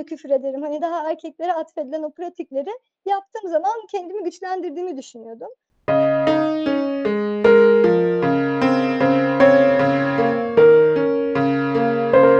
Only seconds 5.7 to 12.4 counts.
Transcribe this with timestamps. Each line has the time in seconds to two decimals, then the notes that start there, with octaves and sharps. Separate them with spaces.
5.88 C#3 D#5
6.27 D#4
6.66 C#4
7.05 G#3
7.44 G#3 A#4
7.84 F3
8.22 C#3
8.61 C4
9.00 C#3 C5
9.40 C4 C#5
9.79 C#3
10.18 A#3
10.57 D#3 A#4
10.96 C#4
11.35 C#3
11.75 A#3
12.13 C#3 C5
12.23 A#4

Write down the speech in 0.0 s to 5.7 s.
küfür ederim. Hani, daha erkeklere atfedilen o pratikleri yaptığım zaman kendimi güçlendirdiğimi düşünüyordum.